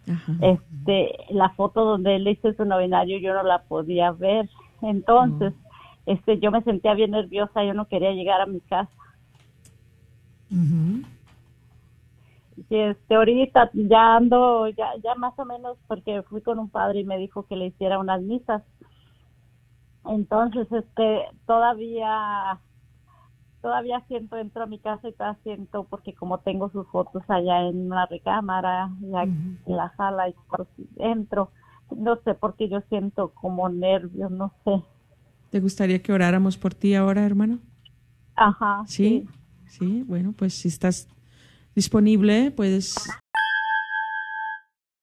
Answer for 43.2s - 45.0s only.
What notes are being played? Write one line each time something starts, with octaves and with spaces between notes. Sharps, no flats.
A5 G6 G#6